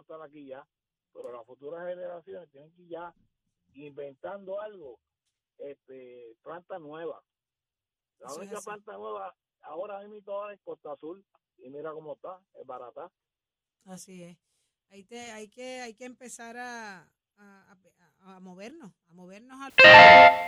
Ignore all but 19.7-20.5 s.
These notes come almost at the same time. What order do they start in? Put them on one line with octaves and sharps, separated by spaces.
C5 D#5 G5 A5 F5